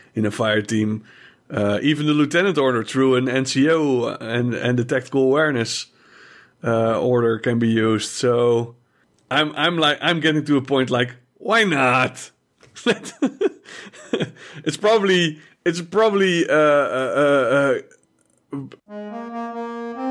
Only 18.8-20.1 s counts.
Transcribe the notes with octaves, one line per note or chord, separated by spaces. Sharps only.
G#3
A#3
A#3
A#3
C4